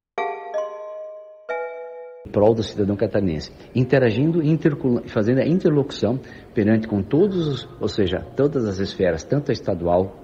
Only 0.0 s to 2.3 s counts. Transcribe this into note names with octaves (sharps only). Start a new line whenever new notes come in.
G4 G#4 A#4 F5 F#5 A5
D#5 C6
B4 E5 G#5